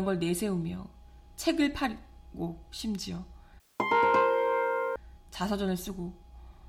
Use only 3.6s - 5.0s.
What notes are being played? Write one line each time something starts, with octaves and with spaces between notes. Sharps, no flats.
C6
A#4
C5
C5